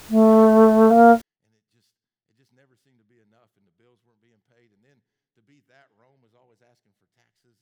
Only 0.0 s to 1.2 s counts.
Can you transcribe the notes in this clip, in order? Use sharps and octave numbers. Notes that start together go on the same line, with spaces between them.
A3
A#3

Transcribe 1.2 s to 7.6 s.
and it just, it just never seemed to be enough, and the bills weren't being paid. And then to beat that, Rome was always asking for taxes.